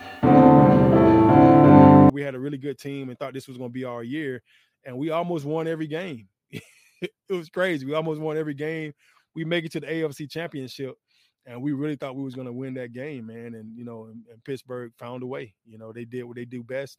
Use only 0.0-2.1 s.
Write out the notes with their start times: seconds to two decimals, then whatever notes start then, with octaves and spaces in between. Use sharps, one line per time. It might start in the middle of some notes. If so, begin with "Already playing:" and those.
0.23 E2 D3 A3 C4
0.58 E2 C3 G3 C4
0.93 A2 A3 E4
1.29 D3 C4 E4
1.64 G2 D3 C4